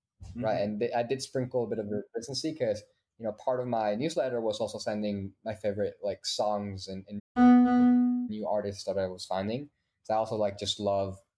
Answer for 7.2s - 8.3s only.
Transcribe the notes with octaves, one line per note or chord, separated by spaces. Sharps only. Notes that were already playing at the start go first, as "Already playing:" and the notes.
B3
B3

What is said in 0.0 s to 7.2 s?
mm-hmm. right? And th- I did sprinkle a bit of recency because you know part of my newsletter was also sending my favorite like songs and, and